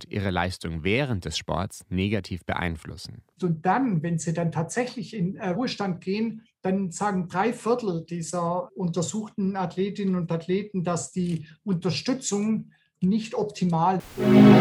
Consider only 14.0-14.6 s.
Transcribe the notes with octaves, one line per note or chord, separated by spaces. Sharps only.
C3 D#3 G#3 C4 F#4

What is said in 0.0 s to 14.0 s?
ihre Leistung während des Sports negativ beeinflussen. Und dann, wenn sie dann tatsächlich in äh, Ruhestand gehen, dann sagen drei Viertel dieser untersuchten Athletinnen und Athleten, dass die Unterstützung nicht optimal